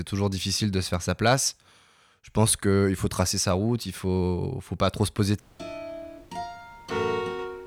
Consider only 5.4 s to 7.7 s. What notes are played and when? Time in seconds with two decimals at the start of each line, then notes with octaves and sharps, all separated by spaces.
5.59 D4 E4 D#5
6.31 F5 A#5
6.88 F#2 A2 E3 F#4 A#4
7.26 C4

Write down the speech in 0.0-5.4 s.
toujours difficile de se faire sa place. Je pense qu'il faut tracer sa route, il faut, faut pas trop se poser de